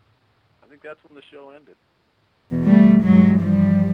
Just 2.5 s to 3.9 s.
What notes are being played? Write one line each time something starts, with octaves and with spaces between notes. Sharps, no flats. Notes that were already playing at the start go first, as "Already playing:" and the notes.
Already playing: E2 B2
G3 A3
G2 E3 F#3 G#3
F3 G3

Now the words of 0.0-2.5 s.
I think that's when the show ended.